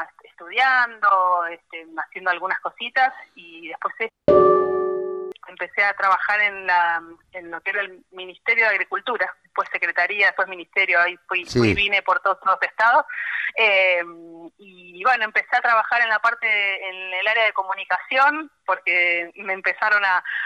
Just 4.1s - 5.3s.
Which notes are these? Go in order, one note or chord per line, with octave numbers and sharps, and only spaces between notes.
F#4 G#4 D5